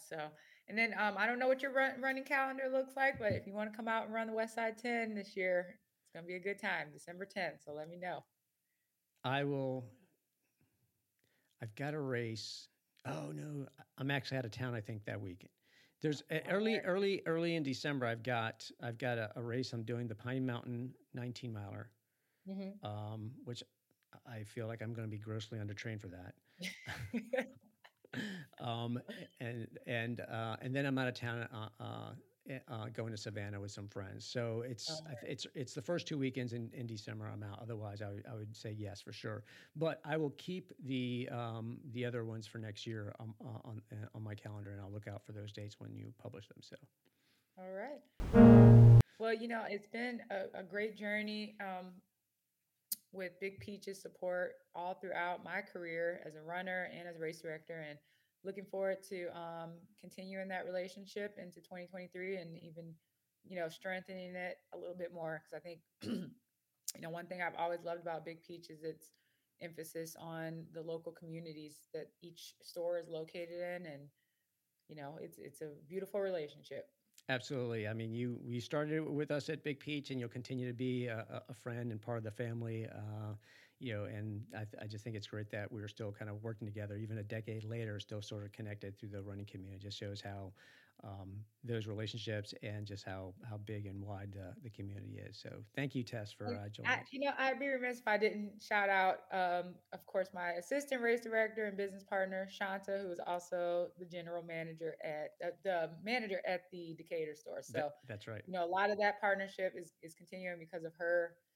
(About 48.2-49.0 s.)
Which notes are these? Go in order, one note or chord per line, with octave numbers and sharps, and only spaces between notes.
A#2 G#3 A#3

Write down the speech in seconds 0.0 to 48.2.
So, and then um, I don't know what your run, running calendar looks like, but if you want to come out and run the West Side 10 this year, it's going to be a good time, December 10th. So let me know. I will. I've got a race. Oh no, I'm actually out of town. I think that weekend. There's early, early, early in December. I've got I've got a, a race. I'm doing the Pine Mountain 19 miler, mm-hmm. um, which I feel like I'm going to be grossly undertrained for that. um, and and uh, and then I'm out of town. Uh, uh, uh, going to Savannah with some friends, so it's oh, it's it's the first two weekends in, in December I'm out. Otherwise, I, w- I would say yes for sure. But I will keep the um, the other ones for next year um, uh, on on, on my calendar, and I'll look out for those dates when you publish them. So, all right.